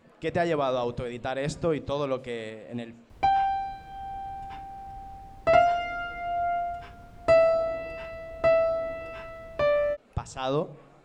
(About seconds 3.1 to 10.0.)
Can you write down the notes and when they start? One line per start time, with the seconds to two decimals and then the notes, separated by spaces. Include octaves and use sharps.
3.23 G5
5.47 E5
5.53 F5
7.28 E5
8.44 E5
9.59 D5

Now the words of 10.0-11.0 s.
pasado